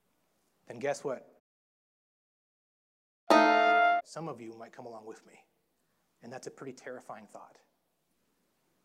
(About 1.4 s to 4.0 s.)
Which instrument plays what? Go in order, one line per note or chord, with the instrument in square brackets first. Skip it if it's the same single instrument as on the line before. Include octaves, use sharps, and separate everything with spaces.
[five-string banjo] A3 D#4 [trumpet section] E5 F5